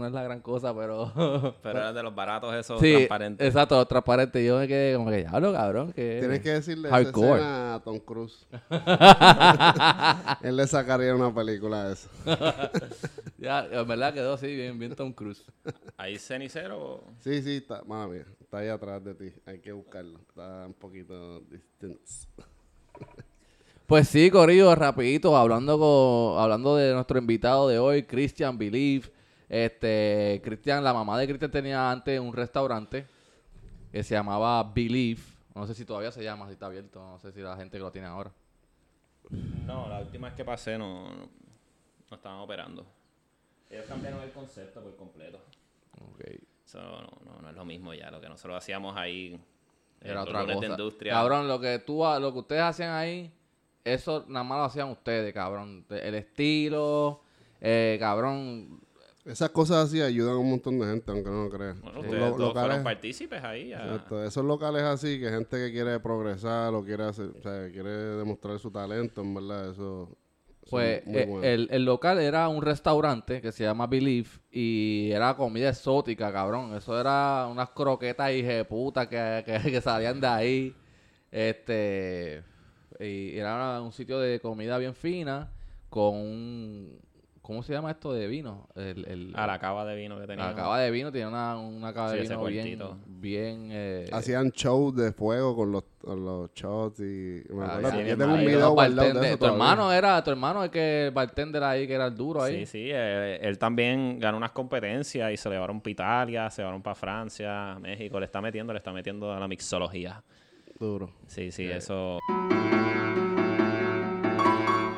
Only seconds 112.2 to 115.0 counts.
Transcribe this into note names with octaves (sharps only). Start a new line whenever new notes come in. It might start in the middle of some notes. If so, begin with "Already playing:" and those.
Already playing: B5
F#3
A2
A2
F#3
F#3
A2
A2
F#3
F#3
A2
C#6
A2 B5
F#3 C#6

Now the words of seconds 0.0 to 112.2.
es la gran cosa, pero. Pero era de los baratos esos sí, transparentes. exacto, transparente. Yo me quedé como que, diablo, cabrón, que. Tienes que decirle esa Hardcore. escena a Tom Cruise. Él le sacaría una película de eso. Ya, en verdad quedó así, bien, bien Tom Cruise. ¿Hay cenicero? Sí, sí, está, mami, está ahí atrás de ti. Hay que buscarlo. Está un poquito distance. Pues sí, Corillo, rapidito, hablando con, hablando de nuestro invitado de hoy, Christian Believe. Este, Cristian, la mamá de Cristian tenía antes un restaurante que se llamaba Believe. No sé si todavía se llama, si está abierto, no sé si la gente que lo tiene ahora. No, la última vez que pasé no, no, no estaban operando. Ellos cambiaron el concepto por completo. Ok. Eso no, no, no es lo mismo ya. Lo que nosotros hacíamos ahí Era otra cosa. de industria. Cabrón, lo que tú, lo que ustedes hacían ahí, eso nada más lo hacían ustedes, cabrón. El estilo, eh, cabrón, Esas cosas así ayudan a un montón de gente, aunque no lo crean. Bueno, ustedes lo- todos locales- fueron partícipes ahí. a- Exacto, Esos locales así, que gente que quiere progresar o quiere hacer, o sea, quiere demostrar su talento, en verdad, eso. eso Pues es muy eh, bueno. el, el local era un restaurante que se llama Believe y era comida exótica, cabrón. Eso era unas croquetas hija puta que, que, que salían de ahí. Este y era un sitio de comida bien fina con un ¿cómo se llama esto de vino? El, el A la cava de vino que tenía. la cava de vino tiene una, una cava Sí, de vino bien bien eh, Hacían shows de fuego con los, con los shots y... Me ah, acuerdo, sí, yo tengo un video guardado de bartender- eso tu hermano era tu hermano el que el bartender ahí que era el duro ahí. Sí, sí. eh, él también ganó unas competencias y se le llevaron para Italia, se llevaron para Francia, México. Le está metiendo, le está metiendo a la mixología. Duro. Sí, sí, eso.